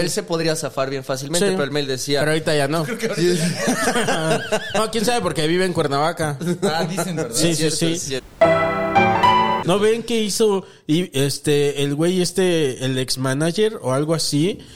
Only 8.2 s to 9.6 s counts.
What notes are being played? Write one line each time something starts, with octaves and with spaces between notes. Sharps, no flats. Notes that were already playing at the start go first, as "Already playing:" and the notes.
G2 E3 G3 E5
A2 F#3 G5
A5
B5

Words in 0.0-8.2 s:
Él se podría zafar bien fácilmente, Sí. pero él me decía. Pero ahorita ya no. no, quién sabe, porque vive en Cuernavaca. Ah, dicen, ¿verdad? Sí, sí, cierto, sí.